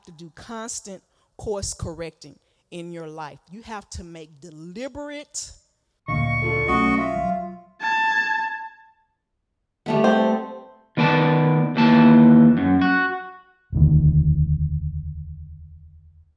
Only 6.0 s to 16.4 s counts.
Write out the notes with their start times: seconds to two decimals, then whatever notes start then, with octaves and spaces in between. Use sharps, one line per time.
6.08 D2 A#2 D3 D#5 F5 C#6
6.42 D4 F4 A4
6.68 B1 F#3 A3 C#4 F#4 D#5
6.98 F4 E5
7.16 F#3
7.81 A5 G#6
9.86 G3 A3 B3
10.04 C4
10.97 D#3 B3 D5 G#5 A5
11.76 D#2 E3 A5
12.57 F#2
12.81 F#4
13.73 E1 D2 D#3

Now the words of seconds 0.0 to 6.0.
to do constant course correcting in your life. You have to make deliberate